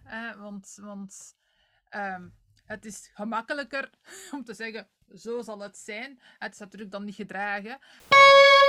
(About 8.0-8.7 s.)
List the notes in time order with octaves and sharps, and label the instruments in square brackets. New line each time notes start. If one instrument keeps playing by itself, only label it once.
[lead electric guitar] C#5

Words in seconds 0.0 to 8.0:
Hè? Want, want um, het is gemakkelijker om te zeggen, zo zal het zijn. Het is natuurlijk dan niet gedragen.